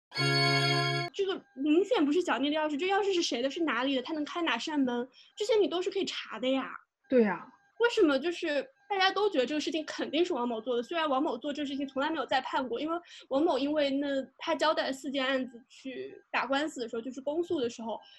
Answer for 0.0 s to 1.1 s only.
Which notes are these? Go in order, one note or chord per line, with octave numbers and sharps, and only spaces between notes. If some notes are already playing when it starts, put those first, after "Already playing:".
C#3 F4 G#6 C#7